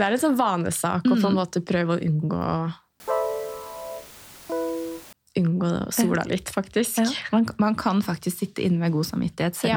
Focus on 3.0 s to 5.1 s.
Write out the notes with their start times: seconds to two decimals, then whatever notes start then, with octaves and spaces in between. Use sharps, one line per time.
3.08 A4 C5 D5 E5 B5
4.50 E4 B4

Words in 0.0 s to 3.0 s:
Det er en sånn vanesak å på en Mm. måte prøve å unngå,